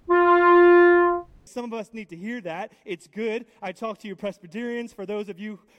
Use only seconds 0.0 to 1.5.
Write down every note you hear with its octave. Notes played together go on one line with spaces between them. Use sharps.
F4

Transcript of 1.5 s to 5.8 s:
Some of us need to hear that. It's good. I talk to you Presbyterians. For those of you